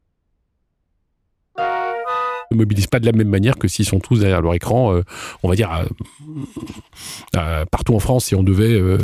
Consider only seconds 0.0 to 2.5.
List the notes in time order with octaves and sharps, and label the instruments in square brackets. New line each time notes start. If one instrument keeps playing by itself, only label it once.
[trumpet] F#4 [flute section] A#4 [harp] D#5 F5
[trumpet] B4 [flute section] A5 D#6